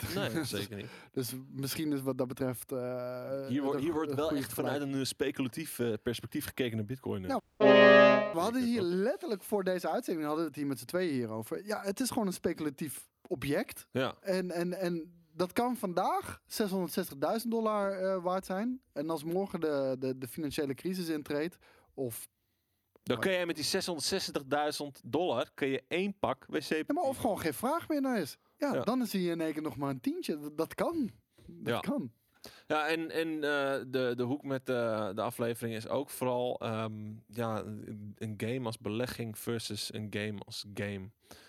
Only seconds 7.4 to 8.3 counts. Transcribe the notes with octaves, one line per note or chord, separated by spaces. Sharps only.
C3 G#3 D5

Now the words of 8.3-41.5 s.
we hadden hier letterlijk voor deze uitzending hadden we het hier met z'n tweeën hierover. Ja, het is gewoon een speculatief object. ja En, en, en dat kan vandaag 660.000 dollar eh, waard zijn. En als morgen de, de, de financiële crisis intreedt, of, dan kun je met die 660.000 dollar kun je één pak wc ja, maar of gewoon geen vraag meer naar is. Ja, Ja. dan is hij in één keer nog maar een tientje. Dat, dat kan. Dat Ja. kan. Ja, en, en eh, de, de hoek met eh, de aflevering is ook vooral ehm, ja, een game als belegging versus een game als game.